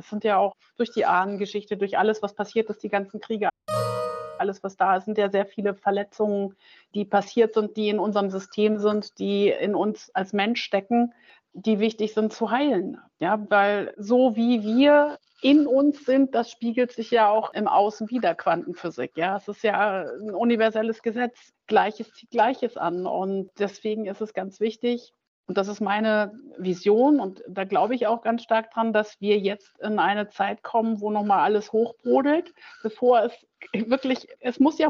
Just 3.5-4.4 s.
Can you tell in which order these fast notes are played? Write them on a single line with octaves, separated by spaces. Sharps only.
D#5 D#6 C#5 A#4 B4